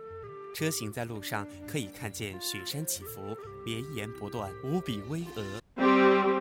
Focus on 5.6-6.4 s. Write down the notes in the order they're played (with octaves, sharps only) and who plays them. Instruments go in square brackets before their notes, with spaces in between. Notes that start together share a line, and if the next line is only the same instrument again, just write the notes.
[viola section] G3 C4 G4